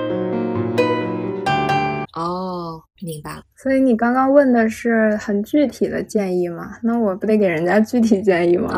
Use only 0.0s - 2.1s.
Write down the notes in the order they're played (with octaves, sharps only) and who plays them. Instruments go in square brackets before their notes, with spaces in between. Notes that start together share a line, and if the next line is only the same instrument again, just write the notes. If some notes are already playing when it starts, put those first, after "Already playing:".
Already playing: [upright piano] A#2 A#3 D#4 [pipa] C5
[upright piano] F#3
A#3
A#2
[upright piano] D#4 [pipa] B4
[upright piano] F#3
G3
[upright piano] D2 [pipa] G4
[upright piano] D2 [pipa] G4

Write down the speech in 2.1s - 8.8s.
哦，明白了。所以你刚刚问的是很具体的建议嘛？那我不得给人家具体建议吗？